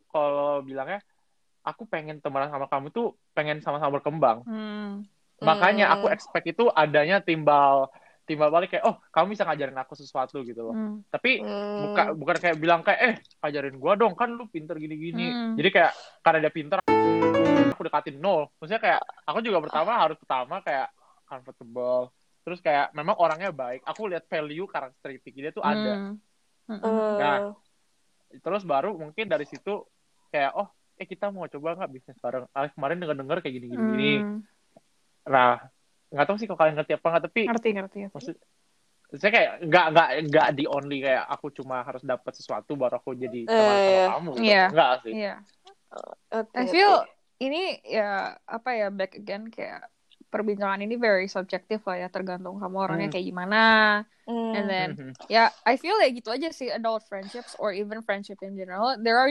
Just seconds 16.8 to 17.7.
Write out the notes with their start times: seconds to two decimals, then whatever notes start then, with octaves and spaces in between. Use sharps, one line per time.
16.88 A2 A4
17.04 E3
17.22 A2 B4
17.34 C#5
17.39 E3
17.45 D4
17.56 B2 C#4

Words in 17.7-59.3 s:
aku dekatin nol. Maksudnya kayak aku juga pertama harus pertama kayak comfortable. Terus kayak memang orangnya baik. Aku lihat value karakteristik dia tuh ada. Hmm. Hmm. Nah. Terus baru mungkin dari situ kayak oh eh kita mau coba nggak bisnis bareng. Ah, kemarin denger-denger kayak gini-gini. Hmm. Nah nggak tahu sih kalau kalian ngerti apa nggak tapi Ngerti, ngerti. ngerti. maksud saya kayak nggak nggak nggak di only kayak aku cuma harus dapat sesuatu baru aku jadi teman Eh, sama kamu gitu. iya. nggak sih Iya. ngerti, I feel ini ya apa ya back again kayak perbincangan ini very subjective lah ya tergantung kamu orangnya Hmm. kayak gimana Hmm. and then Mhm. ya I feel like gitu aja sih adult friendships or even friendship in general there are